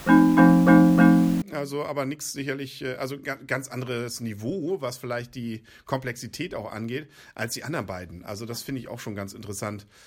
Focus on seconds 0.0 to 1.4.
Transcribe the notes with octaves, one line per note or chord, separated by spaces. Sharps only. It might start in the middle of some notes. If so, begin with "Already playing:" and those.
F3 A3 C4 D#4
F3 A3 C4 D#4
F3 A3 C4 D#4
F3 A3 C4 D#4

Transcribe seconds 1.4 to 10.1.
Also aber nichts sicherlich, äh, also ga ganz anderes Niveau, was vielleicht die Komplexität auch angeht, als die anderen beiden. Also das finde ich auch schon ganz interessant.